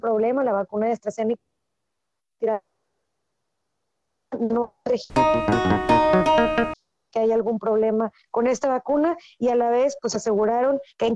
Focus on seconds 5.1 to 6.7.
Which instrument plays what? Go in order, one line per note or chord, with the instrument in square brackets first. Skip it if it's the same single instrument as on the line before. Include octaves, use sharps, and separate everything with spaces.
[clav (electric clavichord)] C3 [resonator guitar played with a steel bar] D#4
[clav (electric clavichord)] A#2
G#2
[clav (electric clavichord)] A#2 [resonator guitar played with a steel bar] F#4
[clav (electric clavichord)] F#2
G#2
[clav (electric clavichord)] A#2 [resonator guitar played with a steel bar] D#4
[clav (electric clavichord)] F#3
[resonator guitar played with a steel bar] D#4
[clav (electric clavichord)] A#3
A#3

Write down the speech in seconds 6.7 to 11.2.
que hay algún problema con esta vacuna y a la vez pues aseguraron que en